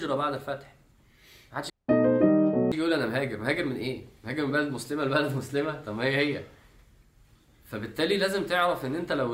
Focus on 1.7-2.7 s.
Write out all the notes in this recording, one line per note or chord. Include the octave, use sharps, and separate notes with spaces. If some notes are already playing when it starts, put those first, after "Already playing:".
B2 A3 D#4 D#5
C5
D#3 G3 D#4 D#5
B2 F#3 A3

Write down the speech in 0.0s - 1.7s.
هجرة بعد الفتح. ما حدش